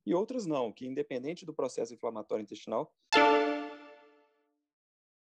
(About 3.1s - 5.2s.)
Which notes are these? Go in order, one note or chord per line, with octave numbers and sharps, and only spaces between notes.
D4 A4 F5 A5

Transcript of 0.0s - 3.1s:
E outras não, que independente do processo inflamatório intestinal,